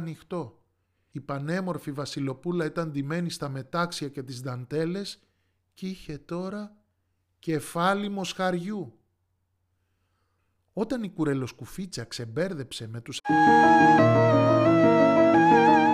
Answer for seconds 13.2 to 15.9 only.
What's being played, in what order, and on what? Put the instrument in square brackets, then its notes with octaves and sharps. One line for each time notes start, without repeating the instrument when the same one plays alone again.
[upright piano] D#3 [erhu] G#5
[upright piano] A#3
E4
D#3
[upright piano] A#2 [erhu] E5
[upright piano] A#3
[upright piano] C#4 [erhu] D#5
[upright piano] E4
[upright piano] E3 [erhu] E5
[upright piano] A#3
C#4
E4
[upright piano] E3 [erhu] G#5
[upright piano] A#3
D#4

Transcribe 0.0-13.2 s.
ανοιχτό. Η πανέμορφη βασιλοπούλα ήταν ντυμένη στα μετάξια και τις δαντέλες και είχε τώρα κεφάλι μοσχαριού. Όταν η κουρελοσκουφίτσα ξεμπέρδεψε με τους